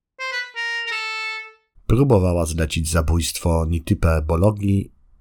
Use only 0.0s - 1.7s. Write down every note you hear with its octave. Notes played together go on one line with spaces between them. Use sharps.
C5
B4
A#4
A#4
A4